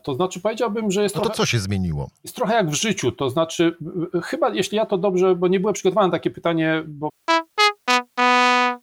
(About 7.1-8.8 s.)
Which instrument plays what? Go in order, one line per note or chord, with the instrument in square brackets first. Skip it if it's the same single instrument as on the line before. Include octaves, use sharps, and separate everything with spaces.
[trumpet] E4
G#4
B3
B3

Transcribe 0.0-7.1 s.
To znaczy, powiedziałbym, że jest. No to trochę, co się zmieniło? Jest trochę jak w życiu. To znaczy, chyba, jeśli ja to dobrze, bo nie byłem przygotowany na takie pytanie, bo,